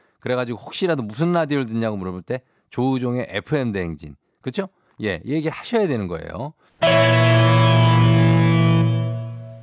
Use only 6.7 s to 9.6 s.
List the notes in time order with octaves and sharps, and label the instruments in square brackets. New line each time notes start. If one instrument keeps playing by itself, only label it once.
[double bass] A#2 [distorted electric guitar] E3 [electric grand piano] C#5 E5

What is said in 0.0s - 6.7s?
그래가지고 혹시라도 무슨 라디오를 듣냐고 물어볼 때 조우종의 FM 대행진. 그렇죠? 예, 얘기를 하셔야 되는 거예요.